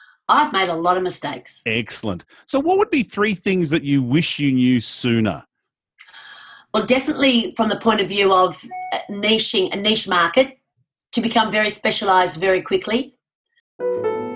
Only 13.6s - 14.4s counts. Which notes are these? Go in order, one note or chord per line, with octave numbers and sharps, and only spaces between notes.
F#3 B4
A2
A4
B3